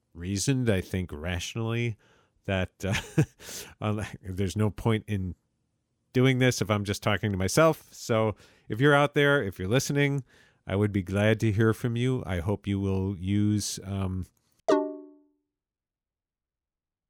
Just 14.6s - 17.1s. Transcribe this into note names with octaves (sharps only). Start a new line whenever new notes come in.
D4 F#4 G4 D#5